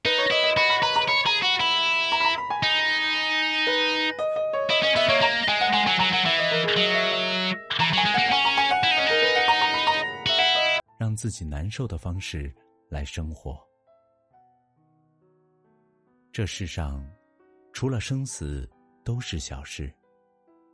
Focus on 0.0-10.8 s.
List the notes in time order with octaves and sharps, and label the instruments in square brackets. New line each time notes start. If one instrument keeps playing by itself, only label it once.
[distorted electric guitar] D#4 [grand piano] B4
[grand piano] C#5
[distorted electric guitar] E4 [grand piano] D#5
[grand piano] D#5
[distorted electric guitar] F#4 [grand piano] B5
[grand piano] B5
[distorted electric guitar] B4 [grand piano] A#5
[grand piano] A#5
[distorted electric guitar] C#5 [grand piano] B5
[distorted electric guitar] G#4 [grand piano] A#5
[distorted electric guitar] F#4 [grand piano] F#5
[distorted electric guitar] E4 [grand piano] B5
[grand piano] A#5
B5
A#5
B5
G#5
[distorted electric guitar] D#4
[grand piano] B4
D#5
D#5
C#5
[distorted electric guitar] E4 [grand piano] D#5
[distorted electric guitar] C#4 [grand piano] D#5
[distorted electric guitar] B3 [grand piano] E5
[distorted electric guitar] A#3 [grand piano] C#5
[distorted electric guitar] A#3 [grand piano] A#5
[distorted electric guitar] G#3 [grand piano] G#5
[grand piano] F#5
[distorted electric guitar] G#3 [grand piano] G#5
[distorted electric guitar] F#3 [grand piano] G#5
[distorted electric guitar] F#3 [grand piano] A#5
[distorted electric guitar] F#3 [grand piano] F#5
[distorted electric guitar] E3 [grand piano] E5
[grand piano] D#5
A#4
G#4
[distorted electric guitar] F#3 [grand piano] D#5
[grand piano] E5
E5
[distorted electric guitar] E3 [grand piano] A#5
[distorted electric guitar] F#3
[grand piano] G#5
[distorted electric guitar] G#3
[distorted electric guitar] A#3 [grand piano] F#5
[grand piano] F#5
[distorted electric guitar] C#4 [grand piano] G#5
[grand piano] A#5
G#5
F#5
[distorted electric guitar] E4
D#4
[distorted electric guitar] C#4 [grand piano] D#5
[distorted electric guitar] D#4 [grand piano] A#4
[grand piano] B4
F#5
A#5
A#5
B5
A#5
[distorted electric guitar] F#4 [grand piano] E5
[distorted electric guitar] E4 [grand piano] F#5
[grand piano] D#5